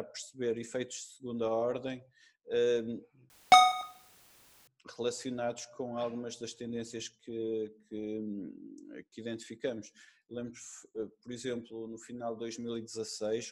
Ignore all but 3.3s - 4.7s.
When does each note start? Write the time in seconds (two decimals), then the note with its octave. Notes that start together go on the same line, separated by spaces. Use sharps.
3.52 F#5 D#6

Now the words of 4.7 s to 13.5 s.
relacionados com algumas das tendências que, que, que identificamos. Lembro, por exemplo, no final de 2016,